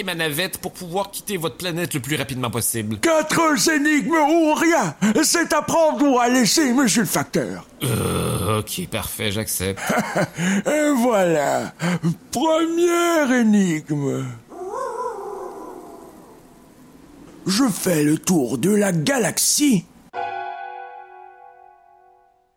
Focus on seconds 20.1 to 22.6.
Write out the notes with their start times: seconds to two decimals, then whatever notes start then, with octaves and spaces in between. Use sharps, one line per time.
20.13 F#4 B4 F5 G5 G#5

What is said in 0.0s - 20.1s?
ma navette pour pouvoir quitter votre planète le plus rapidement possible. Quatre énigmes ou rien. C'est à prendre ou à laisser, monsieur le facteur. Euh, ok, parfait, j'accepte. Et voilà. Première énigme. Je fais le tour de la galaxie